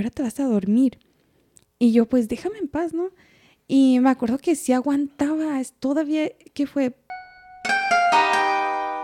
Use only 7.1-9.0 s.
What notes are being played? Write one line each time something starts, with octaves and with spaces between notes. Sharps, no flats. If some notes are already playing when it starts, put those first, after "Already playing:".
Already playing: F#5
F#5
G5
F5
D#4 G4 B4 D#5 F#5
G5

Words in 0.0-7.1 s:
hora te vas a dormir? Y yo, pues déjame en paz, ¿no? Y me acuerdo que sí aguantaba, todavía, ¿qué fue?